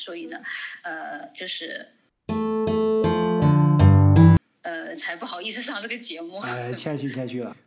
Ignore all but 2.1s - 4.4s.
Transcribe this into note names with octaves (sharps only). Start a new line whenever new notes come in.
A3
A3
F3
D3
G2
E3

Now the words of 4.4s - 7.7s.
呃，才不好意思上这个节目。哎，谦虚谦虚了。